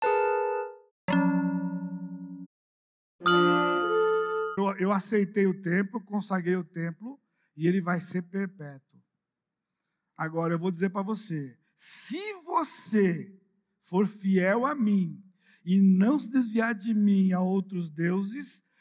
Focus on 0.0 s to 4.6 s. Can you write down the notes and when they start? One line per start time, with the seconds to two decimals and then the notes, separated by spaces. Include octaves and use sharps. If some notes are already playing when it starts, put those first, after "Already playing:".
0.02 G#4 A#4 B4 A5
1.08 F3 F#3 C#4
3.26 F3 D4 D#6 F6 F#7
3.84 A4